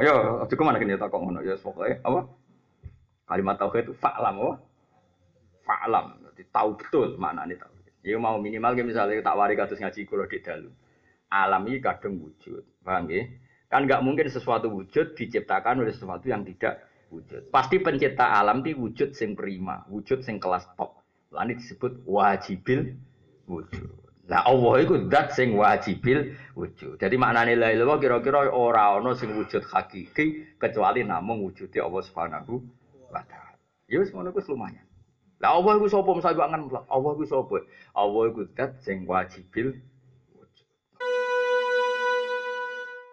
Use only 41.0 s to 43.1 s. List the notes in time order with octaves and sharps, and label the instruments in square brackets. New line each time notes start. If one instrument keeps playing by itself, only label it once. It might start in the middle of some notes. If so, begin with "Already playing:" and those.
Already playing: [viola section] B4